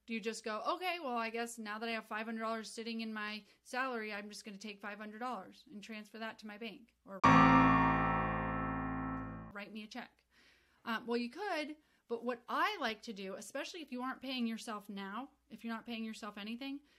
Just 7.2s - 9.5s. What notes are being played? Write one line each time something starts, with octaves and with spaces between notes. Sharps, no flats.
A1 C4 A#5 C#6 D6